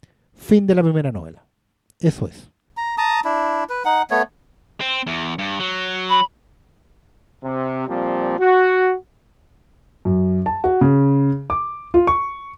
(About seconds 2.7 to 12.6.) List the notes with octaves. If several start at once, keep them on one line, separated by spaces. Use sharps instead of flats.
A#5
A5 A#5 D#6
D4 E4
B4
D#4 F#5
A3 B3 C#5
C4
E2
G2
F#3
B5
C3
A#2 F3 G3 C4
F#4
F#2
A5
F#4
C#3
D6
F4
C#6